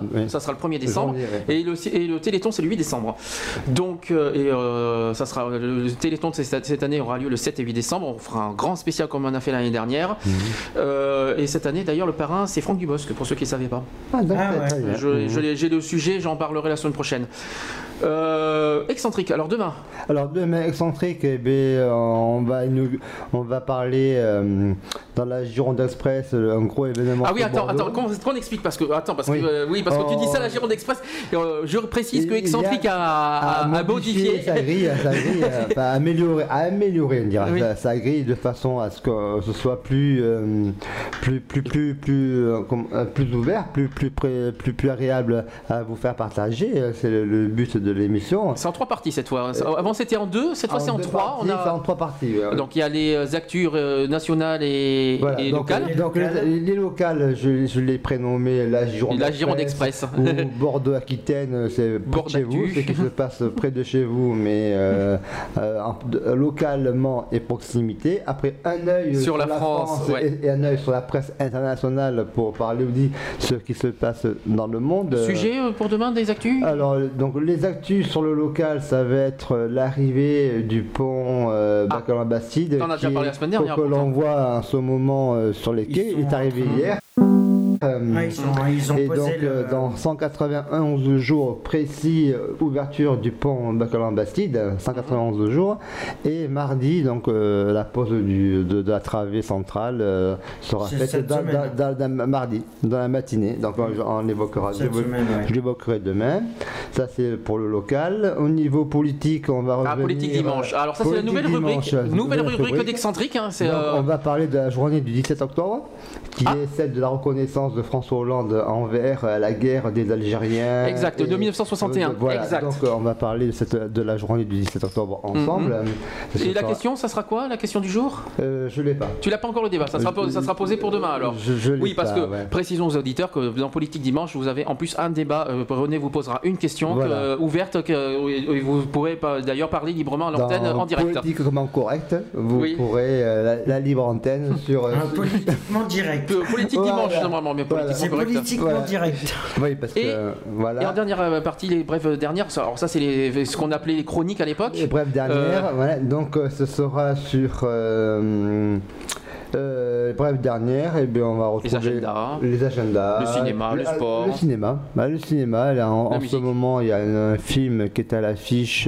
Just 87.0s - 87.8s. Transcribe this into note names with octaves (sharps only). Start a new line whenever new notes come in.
G3 B3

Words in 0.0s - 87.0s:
Oui. Ça sera le 1er décembre. Et, le, et le Téléthon, c'est le 8 décembre. Donc, euh, et euh, ça sera. Le, Téléthon de cette, cette année aura lieu le 7 et 8 décembre. On fera un grand spécial comme on a fait l'année dernière. Mhm. Euh, et cette année, d'ailleurs, le parrain, c'est Franck Dubosc, pour ceux qui ne savaient pas. Ah, d'accord, Ah, ouais. très bien. Je- je J'ai le sujet, j'en parlerai la semaine prochaine. Euh, excentrique, alors demain. Alors demain excentrique, eh bien, on va on va parler euh, dans la Gironde Express, un gros événement. Ah oui, attends, Bordeaux. attends, qu'on explique parce que attends parce que Oui. euh, oui parce que tu dis ça Oh. la Gironde Express. euh, je précise que y a Excentrique a, a, a modifié. sa grille, sa grille, euh, enfin, améliorer, à améliorer, on dirait, Oui. sa, sa grille de façon à ce que euh, ce soit plus, euh, plus, plus, plus, plus, euh, euh, plus ouvert, plus, plus, plus, plus agréable à vous faire partager. euh, C'est le, le but de l'émission. C'est en trois parties cette fois. Avant c'était en deux, cette fois c'est en trois. parties, On a c'est en trois parties. ouais. donc il y a les euh, actus euh, nationales et, Voilà, et donc, locales. donc les, les locales, je, je l'ai prénommé la Gironde La Gironde Express. ou Bordeaux-Aquitaine, c'est près de chez vous, c'est qui se passe près de chez vous, mais euh, euh, localement et proximité. Après, un œil Sur la France, ouais. et, et un œil sur la presse internationale pour parler aussi ce qui se passe dans le monde. Sujet pour demain des actus? Alors, donc les actus sur le local, ça va être l'arrivée du pont euh, Bacalhau-Bastide. T'en as déjà parlé la semaine dernière, Que, l'on voit en ce moment euh, sur les quais. Il est arrivé hier.